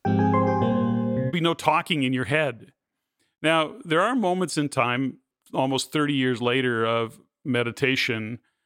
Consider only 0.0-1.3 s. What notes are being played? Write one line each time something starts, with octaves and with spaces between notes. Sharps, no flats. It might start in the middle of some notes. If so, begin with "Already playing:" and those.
G#2 F3 G#3 C4 G4 G5
G#4 G#5
C5 C6
G4 G5
A#2 G3 A#3 C5
C3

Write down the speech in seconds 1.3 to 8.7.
be no talking in your head. Now, there are moments in time almost 30 years later of meditation.